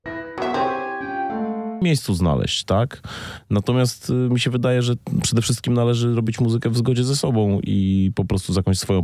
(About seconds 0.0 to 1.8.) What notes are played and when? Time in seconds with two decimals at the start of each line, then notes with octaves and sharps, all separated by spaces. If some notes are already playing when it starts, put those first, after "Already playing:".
0.06 E4 B4 A#6
0.38 F#3 B3 F#4 E5
0.54 C4 E4 G4 C5 C#5 G#5
1.01 C#4 F4 G5
1.30 G#3 A3 F5 F#5